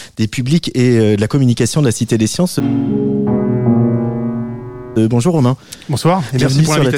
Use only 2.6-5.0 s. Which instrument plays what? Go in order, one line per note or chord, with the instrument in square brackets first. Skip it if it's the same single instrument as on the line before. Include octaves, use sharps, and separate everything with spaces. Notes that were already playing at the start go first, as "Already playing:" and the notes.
Already playing: [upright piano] A#2 [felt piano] C#3
[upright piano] G#3
[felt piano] B2 [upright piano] B3
[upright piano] A#2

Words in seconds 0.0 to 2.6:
des publics et euh, de la communication de la Cité des Sciences.